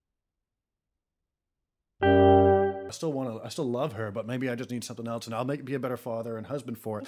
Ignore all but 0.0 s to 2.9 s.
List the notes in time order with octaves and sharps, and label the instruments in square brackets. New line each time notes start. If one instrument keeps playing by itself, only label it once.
[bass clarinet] F#2 [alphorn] G3 [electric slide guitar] G4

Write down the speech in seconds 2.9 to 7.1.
still want to, I still love her, but maybe I just need something else, and I'll make be a better father and husband for it.